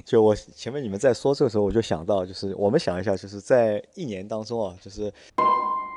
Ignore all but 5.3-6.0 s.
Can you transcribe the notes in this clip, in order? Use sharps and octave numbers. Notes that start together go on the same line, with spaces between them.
C6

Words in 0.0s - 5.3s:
就我前面你们在说这个时候，我就想到，就是我们想一下，就是在一年当中啊，就是